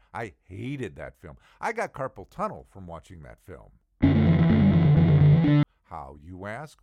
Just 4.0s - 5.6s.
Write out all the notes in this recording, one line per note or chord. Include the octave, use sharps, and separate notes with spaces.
F#2 D3 C#4
A3
E3
E3
F#2 D3 A3
G3
E3
D3
F#2 D3 E3
D3
D3
E3
D3 D4